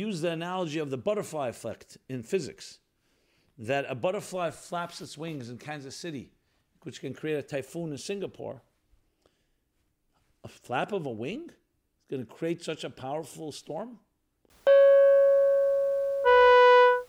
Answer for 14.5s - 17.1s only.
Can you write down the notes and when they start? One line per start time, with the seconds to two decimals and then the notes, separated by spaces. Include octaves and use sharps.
14.67 C#5
16.26 B4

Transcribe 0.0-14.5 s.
use the analogy of the butterfly effect in physics, that a butterfly flaps its wings in Kansas City, which can create a typhoon in Singapore. A flap of a wing is going to create such a powerful storm?